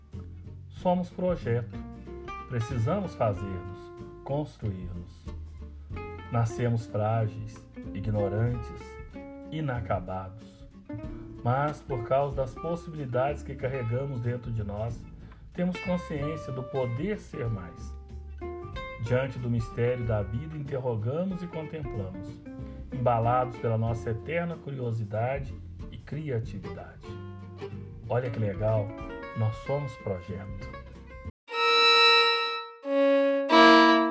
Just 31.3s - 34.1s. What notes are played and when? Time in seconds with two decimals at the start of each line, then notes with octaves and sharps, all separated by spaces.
31.52 A#4 E6
32.87 C#4
33.50 A#3 E4